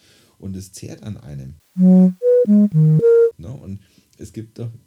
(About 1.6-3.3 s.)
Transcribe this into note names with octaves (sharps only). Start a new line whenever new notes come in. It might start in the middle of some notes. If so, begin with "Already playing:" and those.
F#3
B4
G#3
D#3
A#4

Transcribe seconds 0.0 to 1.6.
Und es zehrt an einem.